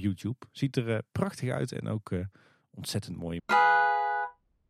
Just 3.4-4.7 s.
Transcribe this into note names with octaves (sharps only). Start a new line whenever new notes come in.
G#4 B4 F5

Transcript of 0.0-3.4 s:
YouTube. Ziet er prachtig uit en ook ontzettend mooie